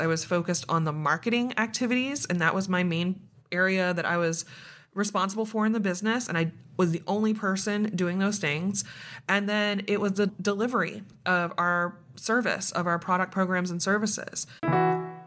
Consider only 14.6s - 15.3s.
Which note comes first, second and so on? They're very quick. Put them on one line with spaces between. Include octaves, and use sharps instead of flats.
E4 E3 F#4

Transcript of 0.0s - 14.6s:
I was focused on the marketing activities, and that was my main area that I was responsible for in the business and I was the only person doing those things. And then it was the delivery of our service of our product programs and services